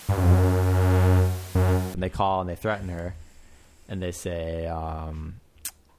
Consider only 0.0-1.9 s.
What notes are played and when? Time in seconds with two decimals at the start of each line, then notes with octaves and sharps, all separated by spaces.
0.09 G2
0.17 F#2
0.23 F2
0.32 F#2
1.55 F#2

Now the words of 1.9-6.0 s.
And they call and they threaten her, and they say, um,